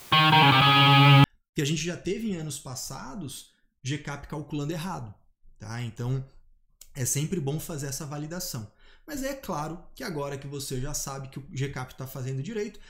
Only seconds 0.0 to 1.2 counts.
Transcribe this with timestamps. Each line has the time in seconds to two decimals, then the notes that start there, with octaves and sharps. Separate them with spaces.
0.12 D#3
0.32 D#3
0.42 C#3
0.52 C3
0.62 C#3